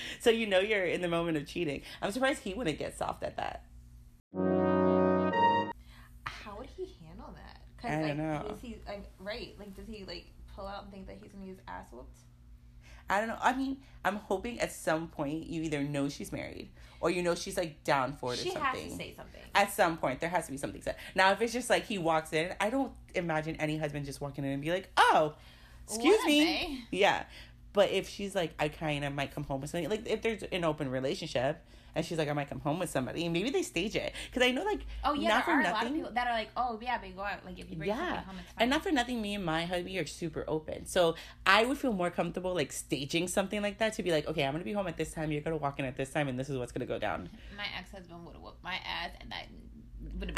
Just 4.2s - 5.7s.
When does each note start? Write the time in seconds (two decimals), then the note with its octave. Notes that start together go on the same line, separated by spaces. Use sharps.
4.34 F#2 E3 F#3 D#4
5.31 G1 G#2 A4 A#4 C#5 A#5